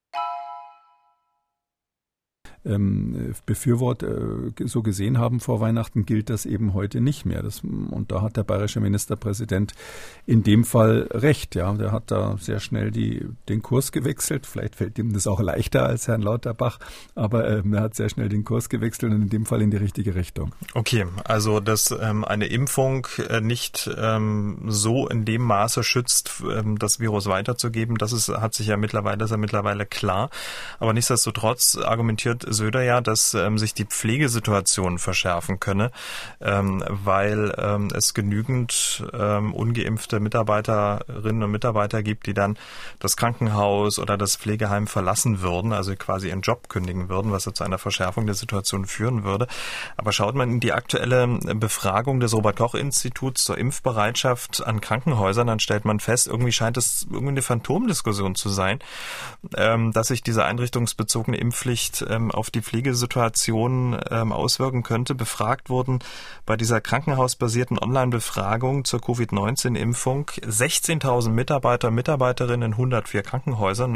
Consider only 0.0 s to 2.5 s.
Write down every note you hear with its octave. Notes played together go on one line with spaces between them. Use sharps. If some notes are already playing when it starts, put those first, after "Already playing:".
F5 G#5 B5 E6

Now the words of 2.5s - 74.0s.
ähm, Befürwort äh, so gesehen haben vor Weihnachten, gilt das eben heute nicht mehr. Das, und da hat der bayerische Ministerpräsident in dem Fall recht. Ja, der hat da sehr schnell die, den Kurs gewechselt. Vielleicht fällt ihm das auch leichter als Herrn Lauterbach, aber ähm, er hat sehr schnell den Kurs gewechselt und in dem Fall in die richtige Richtung. Okay, also dass ähm, eine Impfung äh, nicht ähm, so in dem Maße schützt, ähm, das Virus weiterzugeben, das ist, hat sich ja mittlerweile, das ist ja mittlerweile klar. Aber nichtsdestotrotz argumentiert Söder ja, dass ähm, sich die Pflegesituation verschärfen könne, ähm, weil ähm, es genügend ähm, ungeimpfte Mitarbeiterinnen und Mitarbeiter gibt, die dann das Krankenhaus oder das Pflegeheim verlassen würden, also quasi ihren Job kündigen würden, was ja zu einer Verschärfung der Situation führen würde. Aber schaut man in die aktuelle Befragung des Robert-Koch-Instituts zur Impfbereitschaft an Krankenhäusern, dann stellt man fest, irgendwie scheint es irgendwie eine Phantomdiskussion zu sein, ähm, dass sich diese einrichtungsbezogene Impfpflicht ähm, auf die Pflegesituation ähm, auswirken könnte, befragt wurden bei dieser krankenhausbasierten Online-Befragung zur Covid-19-Impfung 16.000 Mitarbeiter Mitarbeiterinnen in 104 Krankenhäusern.